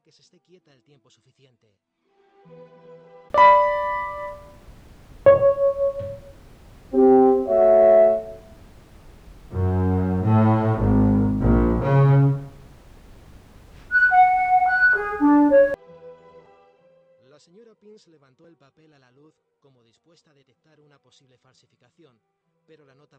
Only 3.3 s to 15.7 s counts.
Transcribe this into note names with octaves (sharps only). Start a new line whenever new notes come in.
D5 B5
C#5
C4 G4
A3 F#4 C#5 E5
F#2
A2
G#1
A#1
C#3
F#6
F#5
F#6
G#4
D4
C#5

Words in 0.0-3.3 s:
que se esté quieta el tiempo suficiente.